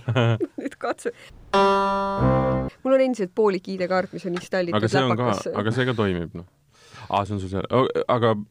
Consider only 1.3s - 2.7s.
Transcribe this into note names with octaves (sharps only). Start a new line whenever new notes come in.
G3
C2 C4